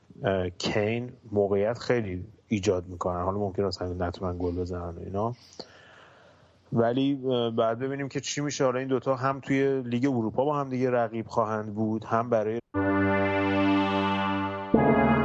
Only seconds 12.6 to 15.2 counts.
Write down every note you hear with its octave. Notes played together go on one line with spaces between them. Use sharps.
G2 D4
D#2 C#3 A3 G#4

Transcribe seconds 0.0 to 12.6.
کین موقعیت خیلی ایجاد می‌کنن. حالا ممکن است نتونن گل بزنن اینا. ولی بعد ببینیم که چی میشه. حالا این دوتا هم توی لیگ اروپا با هم دیگه رقیب خواهند بود هم برای